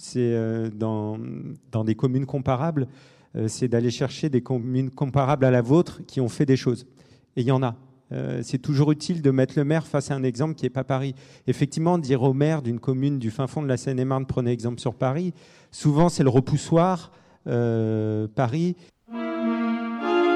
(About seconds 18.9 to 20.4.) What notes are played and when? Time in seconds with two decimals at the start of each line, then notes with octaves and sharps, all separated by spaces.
19.10 A#3 E4
19.41 A#3
19.99 D4 F4 G#4 F5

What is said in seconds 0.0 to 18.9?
C'est dans, dans des communes comparables, c'est d'aller chercher des communes comparables à la vôtre qui ont fait des choses. Et il y en a. Euh, c'est toujours utile de mettre le maire face à un exemple qui n'est pas Paris. Effectivement, dire au maire d'une commune du fin fond de la Seine-et-Marne, prenez exemple sur Paris, souvent c'est le repoussoir. Euh, Paris,